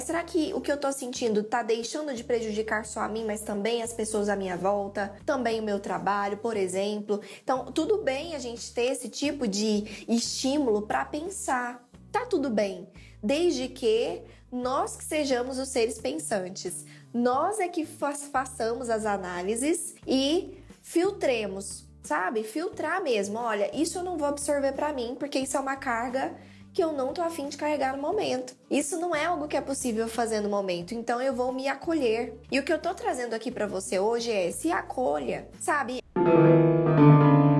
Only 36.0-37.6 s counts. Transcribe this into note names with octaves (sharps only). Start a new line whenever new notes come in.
F3
E3
D#3
E3
D#3
D3
D3
C#3